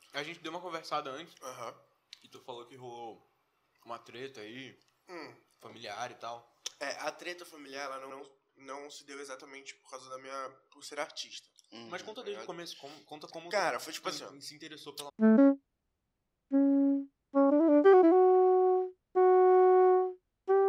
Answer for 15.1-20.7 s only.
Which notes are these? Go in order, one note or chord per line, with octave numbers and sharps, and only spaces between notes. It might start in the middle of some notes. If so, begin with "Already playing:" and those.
A3
C#4
C#4
C#4
D4
E4
D4
G4
F#4
E4
F#4
F#4
G4